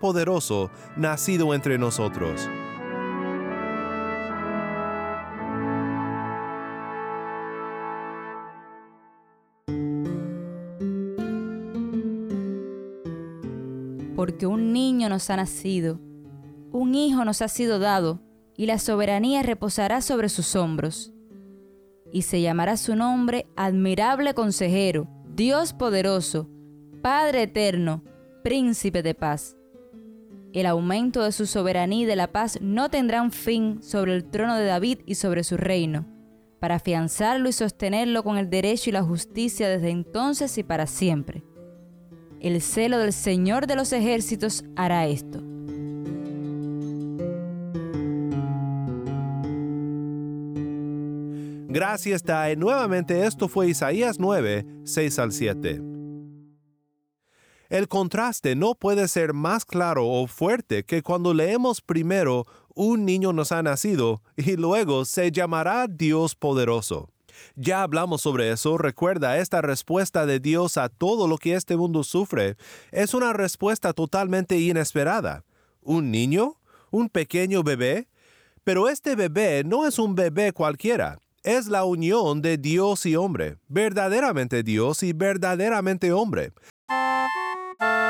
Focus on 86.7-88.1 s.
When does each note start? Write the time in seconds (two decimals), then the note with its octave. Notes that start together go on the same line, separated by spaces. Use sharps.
86.90 C4 A5 C6
87.35 F#4
87.80 A3 F5 A5